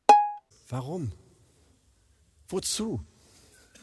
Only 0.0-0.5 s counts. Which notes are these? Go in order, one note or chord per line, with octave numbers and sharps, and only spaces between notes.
G#5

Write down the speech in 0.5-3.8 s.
warum? Wozu?